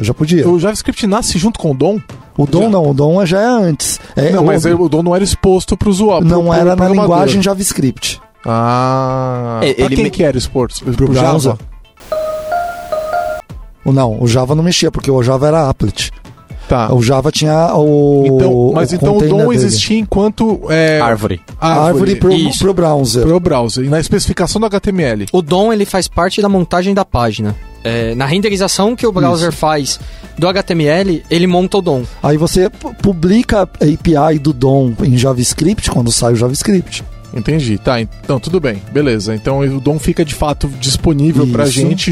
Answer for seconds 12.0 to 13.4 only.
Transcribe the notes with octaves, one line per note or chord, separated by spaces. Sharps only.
D#5
F5
D#5
F5